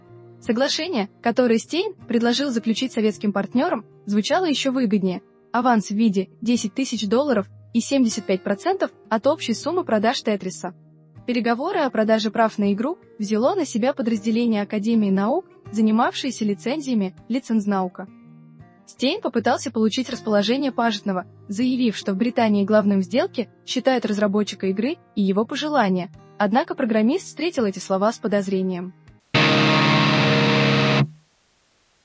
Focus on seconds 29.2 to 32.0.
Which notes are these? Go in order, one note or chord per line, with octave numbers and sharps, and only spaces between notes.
C#2 D#3